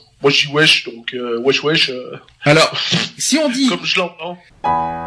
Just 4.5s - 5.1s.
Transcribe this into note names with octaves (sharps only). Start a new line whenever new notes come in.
E2 G#5 B5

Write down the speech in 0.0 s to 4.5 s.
moi je dis wesh, donc euh, wesh wesh, euh, Alors, si on dit, comme je l'entends.